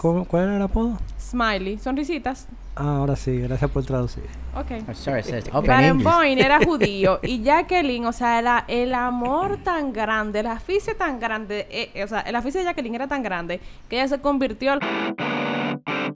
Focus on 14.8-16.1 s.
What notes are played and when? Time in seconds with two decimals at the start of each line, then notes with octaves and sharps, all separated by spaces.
14.82 G#3 A3 B3 C#4 E4 G4
15.20 D3 F#3 G#3 A#3 B3 D4
15.88 D3 G3 C4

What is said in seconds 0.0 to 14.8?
cómo- cuál era el apodo? Smiley, sonrisitas. Ah, ahora sí, gracias por traducir. Ok. Oh, sorry. Barenboim era judío y Jacqueline, o sea, el amor tan grande, el aficio tan grande, eh, o sea, el aficio de Jacqueline era tan grande que ella se convirtió al